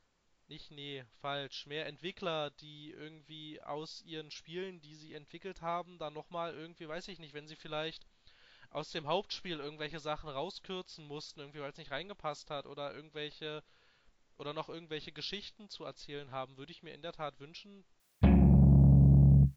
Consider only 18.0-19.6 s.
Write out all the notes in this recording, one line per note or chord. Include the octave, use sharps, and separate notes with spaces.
C#2 C#3 F3 F#3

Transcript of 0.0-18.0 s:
nicht, nee, falsch, mehr Entwickler, die irgendwie aus ihren Spielen, die sie entwickelt haben, dann nochmal irgendwie, weiß ich nicht, wenn sie vielleicht aus dem Hauptspiel irgendwelche Sachen rauskürzen mussten, irgendwie weil es nicht reingepasst hat oder irgendwelche oder noch irgendwelche Geschichten zu erzählen haben, würde ich mir in der Tat wünschen,